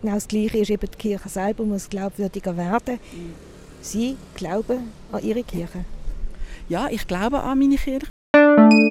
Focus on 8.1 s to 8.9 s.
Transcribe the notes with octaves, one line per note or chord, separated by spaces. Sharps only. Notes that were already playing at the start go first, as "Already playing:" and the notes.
D4
A3
D#7